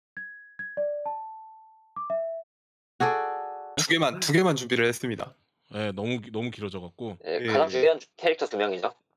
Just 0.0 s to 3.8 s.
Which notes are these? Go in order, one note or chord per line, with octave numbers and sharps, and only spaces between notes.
G#6
G#6
D5
A5
D6
E5
F#4 G#4 A4 D5